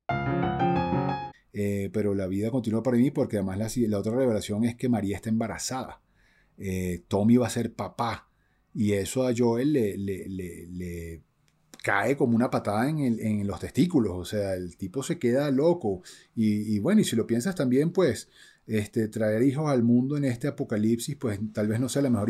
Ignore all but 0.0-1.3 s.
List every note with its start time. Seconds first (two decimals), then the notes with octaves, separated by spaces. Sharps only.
0.09 C#2 F5
0.26 C#3 F3
0.43 C#2 F#5
0.59 C#3 F3 G5
0.76 F2 G#5
0.92 C#3 F#3
1.09 G#5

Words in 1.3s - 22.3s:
eh, pero la vida continúa para mí porque además la, la, otra revelación es que María está embarazada, eh, Tommy va a ser papá, y eso a Joel le, le, le, cae como una patada en, los testículos, o sea, el tipo se queda loco. Y, bueno, y si lo piensas también, pues, este, traer hijos al mundo en este apocalipsis, pues tal vez no sea la mejor